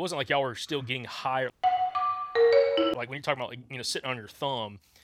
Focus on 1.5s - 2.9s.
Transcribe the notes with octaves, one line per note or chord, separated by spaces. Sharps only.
F#5
D6
A#4
C#5
E4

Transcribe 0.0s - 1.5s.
It wasn't like y'all were still getting higher.